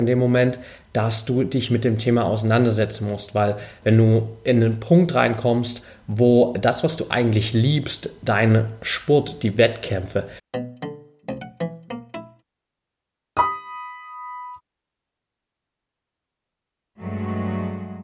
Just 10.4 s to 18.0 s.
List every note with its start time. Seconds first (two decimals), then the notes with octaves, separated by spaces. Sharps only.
10.54 B2
10.83 D3
11.29 C2
11.42 F#5
11.61 E3
11.90 A#3
12.14 E4
13.37 B5 D#6
16.99 G2 F#3 G#3 A3 F#4